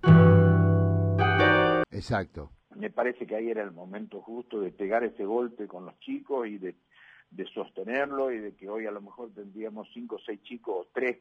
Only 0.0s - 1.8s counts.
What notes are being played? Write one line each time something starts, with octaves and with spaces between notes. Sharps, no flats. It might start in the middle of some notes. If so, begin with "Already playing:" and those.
G2 E3 F#4
G4 G#4 F#5 G5
D#4 F#4 A#4 C5 D5